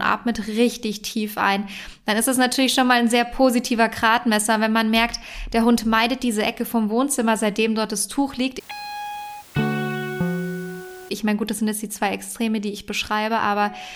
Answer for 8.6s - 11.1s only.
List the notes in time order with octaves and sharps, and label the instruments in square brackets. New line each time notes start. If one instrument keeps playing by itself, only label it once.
[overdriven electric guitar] G#5
[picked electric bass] D3 A3 [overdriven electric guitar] F#4
[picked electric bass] F3